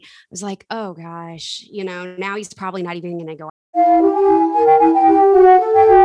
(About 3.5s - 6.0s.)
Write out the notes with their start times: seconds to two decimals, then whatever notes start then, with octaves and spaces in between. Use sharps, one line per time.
3.75 E4 F5
4.01 G4
4.14 G#5
4.27 E4
4.55 A#4 G#5
4.66 G5
4.79 E4 G#5
4.94 G5
5.07 G4
5.33 F#4 F#5
5.61 A4
5.73 G5
5.86 F#4